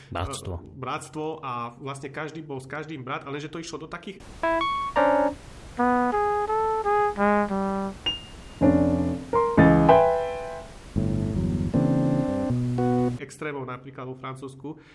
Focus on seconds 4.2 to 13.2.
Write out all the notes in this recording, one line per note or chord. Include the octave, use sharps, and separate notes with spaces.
E4
C#6
C#4 D4 C5 D5 A#5
B3
G#4
A4
G#4
G#3
G3
F7
F1 C#4 D4
A#4 C6
C#2 E3 D#5 A6
B4 E5 G5 G#5 C6
G1 A2
G1 E2 F#3
C#3 E3 A#3 C4 D4
G2
B2
B3 F#4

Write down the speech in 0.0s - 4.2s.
Bratstvo. e, bratstvo a vlastne každý bol s každým brat, ale že to išlo do takých